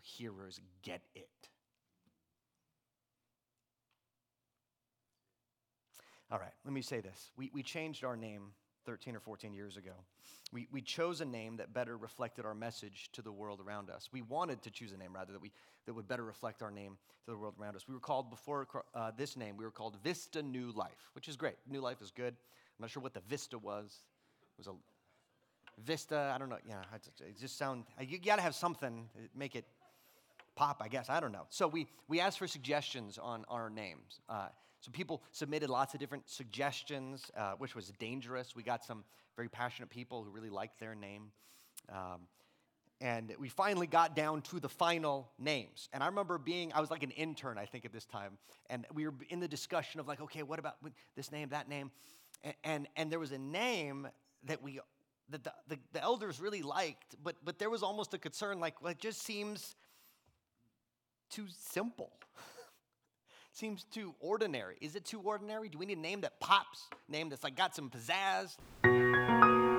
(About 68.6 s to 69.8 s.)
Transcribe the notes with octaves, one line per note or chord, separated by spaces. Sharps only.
B2 A#6
G#6
A#3
D#6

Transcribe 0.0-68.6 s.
hearers get it. All right, let me say this. We, we changed our name 13 or 14 years ago. We, we chose a name that better reflected our message to the world around us. We wanted to choose a name, rather, that, we, that would better reflect our name to the world around us. We were called, before uh, this name, we were called Vista New Life, which is great. New Life is good. I'm not sure what the Vista was. It was a Vista, I don't know. Yeah, it just sound, you gotta have something, to make it pop, I guess. I don't know. So we, we asked for suggestions on our names. Uh, so people submitted lots of different suggestions, uh, which was dangerous. We got some very passionate people who really liked their name. Um, and we finally got down to the final names. And I remember being, I was like an intern, I think, at this time. And we were in the discussion of like, okay, what about this name, that name? And, and, and there was a name that we, that the, the, the, elders really liked, but, but there was almost a concern like, well, it just seems too simple. Seems too ordinary. Is it too ordinary? Do we need a name that pops? Name that's like got some pizzazz,